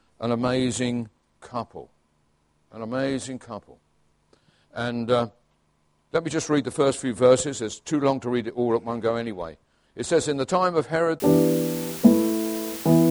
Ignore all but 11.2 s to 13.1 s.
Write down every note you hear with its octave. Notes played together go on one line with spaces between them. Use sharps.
E3 B3 D4 G4
A3 E4 B4
E3 B3 E4